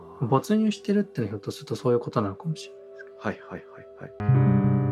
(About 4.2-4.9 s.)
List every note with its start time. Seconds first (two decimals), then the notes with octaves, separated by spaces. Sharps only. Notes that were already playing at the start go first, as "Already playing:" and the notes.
Already playing: G#2
4.28 C3
4.34 G2
4.47 G3
4.64 C3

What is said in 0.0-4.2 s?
没入してるっていうのはひょっとするとそういうことなのかもしれはいはいはいはい。